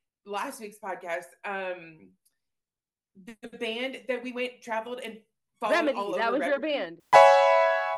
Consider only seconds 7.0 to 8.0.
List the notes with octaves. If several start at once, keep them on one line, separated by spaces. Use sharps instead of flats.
C#5 E5 F#5 G#5 B5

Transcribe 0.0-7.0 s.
last week's podcast, um, the band that we went traveled and followed Remedy, all over. That was Remedy. your band.